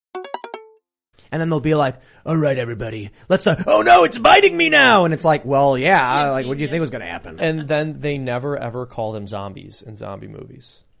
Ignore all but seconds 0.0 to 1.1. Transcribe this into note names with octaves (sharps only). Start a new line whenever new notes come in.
F#4
C#5
B5
A#4
A4